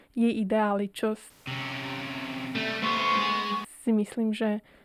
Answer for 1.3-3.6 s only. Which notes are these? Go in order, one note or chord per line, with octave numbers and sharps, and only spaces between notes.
C3 C#4
G3 A3
A3 B3 C5 C#6
G#3 G#4